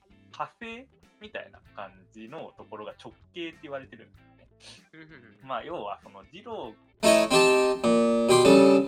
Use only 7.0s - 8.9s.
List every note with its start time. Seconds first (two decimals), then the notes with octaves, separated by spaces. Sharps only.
7.03 A3 D#4 E4 C#5 D#5
7.31 C4 D#4 G4 A5
7.84 A#2
8.29 B2 G4 C6 D6
8.45 G2 C#3 A4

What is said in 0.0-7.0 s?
派生みたいな感じのところが直系って言われてるんですまあ要はその二郎